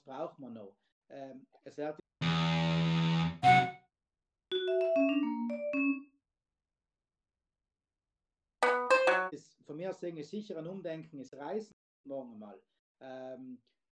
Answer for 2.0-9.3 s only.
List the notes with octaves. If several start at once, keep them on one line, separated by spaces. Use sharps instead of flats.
E2
C3 F#3 F#5
F#4
E5
E5
C#4
D4
A#3
D5
C#4
B3
C5
F#3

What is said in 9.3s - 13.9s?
es, von mir aus sagen, sicher ein Umdenken, es Reisen morgen mal. Ähm,